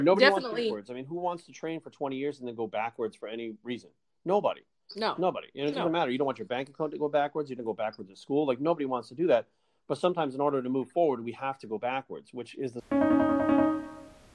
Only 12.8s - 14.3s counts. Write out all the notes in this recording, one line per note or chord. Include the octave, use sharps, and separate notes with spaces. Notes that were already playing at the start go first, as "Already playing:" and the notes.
C#4
D#4
C#4
D#4
C#4
D#4
C#4
D#4